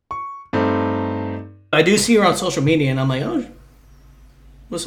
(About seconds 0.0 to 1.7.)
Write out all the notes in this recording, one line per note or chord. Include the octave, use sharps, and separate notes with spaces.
C#6
G2 A3 C4 D#4